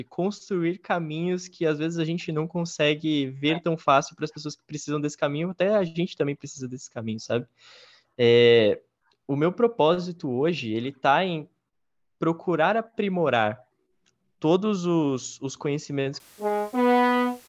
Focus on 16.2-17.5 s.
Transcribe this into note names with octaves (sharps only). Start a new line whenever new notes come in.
G#3
B3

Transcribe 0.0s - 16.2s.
construir caminhos que às vezes a gente não consegue ver tão fácil para as pessoas que precisam desse caminho, até a gente também precisa desse caminho, sabe? É, o meu propósito hoje, ele tá em procurar aprimorar todos os, os conhecimentos